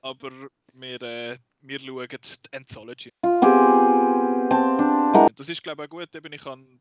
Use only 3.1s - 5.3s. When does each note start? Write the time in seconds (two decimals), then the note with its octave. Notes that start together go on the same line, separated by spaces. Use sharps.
3.23 F4
3.42 B3 C4 G4 G#4
4.51 C4 A5
4.79 D4
5.13 G#3 E4 A#4 F#5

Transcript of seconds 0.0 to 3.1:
Aber wir, äh, wir schauen die Anthology.